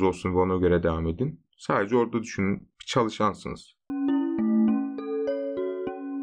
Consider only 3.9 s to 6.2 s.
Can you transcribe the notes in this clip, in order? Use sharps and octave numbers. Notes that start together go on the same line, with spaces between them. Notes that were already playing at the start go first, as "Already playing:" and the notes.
Already playing: C#4
E4
A3
C#4
A4
C#5
F#4
C#4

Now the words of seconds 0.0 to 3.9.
olsun ve ona göre devam edin. Sadece orada düşünün bir çalışansınız.